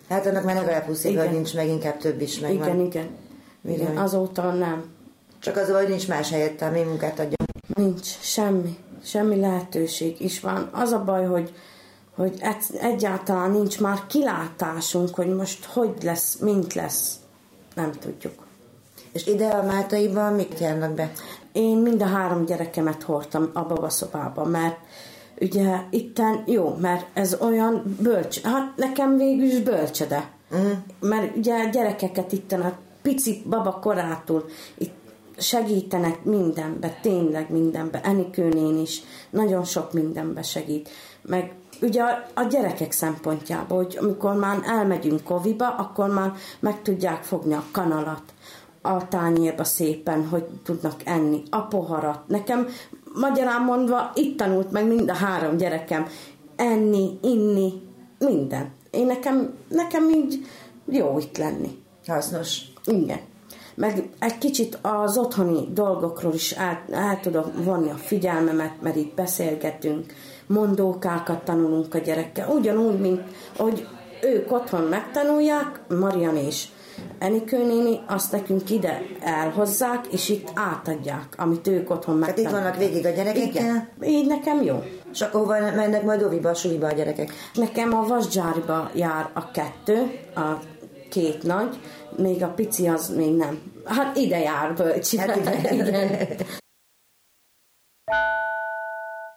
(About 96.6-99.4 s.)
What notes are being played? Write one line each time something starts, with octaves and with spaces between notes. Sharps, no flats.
E5 A5 F#6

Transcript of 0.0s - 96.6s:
Hát annak már legalább 20 éve nincs meg, inkább több is meg Igen, igen. igen. Azóta nem. Csak az, hogy nincs más helyett, ami munkát adja. Nincs, semmi. Semmi lehetőség is van. Az a baj, hogy, hogy egyáltalán nincs már kilátásunk, hogy most hogy lesz, mint lesz. Nem tudjuk. És ide a Mátaiban mit járnak be? Én mind a három gyerekemet hordtam a babaszobába, mert ugye itten jó, mert ez olyan bölcs, hát nekem végül is bölcsede. Uh-huh. Mert ugye gyerekeket itten a pici baba korától itt segítenek mindenbe, tényleg mindenbe. Enikőnén is nagyon sok mindenbe segít. Meg ugye a, a gyerekek szempontjából, hogy amikor már elmegyünk koviba, akkor már meg tudják fogni a kanalat a tányérba szépen, hogy tudnak enni, a poharat. Nekem magyarán mondva itt tanult meg mind a három gyerekem enni, inni, minden. Én nekem, nekem így jó itt lenni. Hasznos. Igen. Meg egy kicsit az otthoni dolgokról is el, el tudom vonni a figyelmemet, mert itt beszélgetünk, mondókákat tanulunk a gyerekkel, ugyanúgy, mint hogy ők otthon megtanulják, Marian és Enikő néni, azt nekünk ide elhozzák, és itt átadják, amit ők otthon megtanulnak. Tehát itt vannak végig a gyerekekkel? Igen. Így nekem jó. És akkor mennek majd óviba, a suliba a gyerekek? Nekem a vasgyáriba jár a kettő, a két nagy, még a pici az még nem. Hát ide jár bölcsibe. Hát igen. igen.